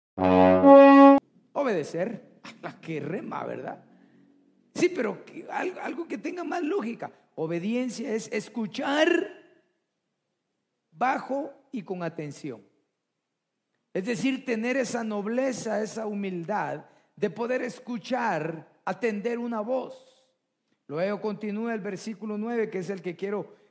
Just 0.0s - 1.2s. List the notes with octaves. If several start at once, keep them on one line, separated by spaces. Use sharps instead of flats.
F#2
C#4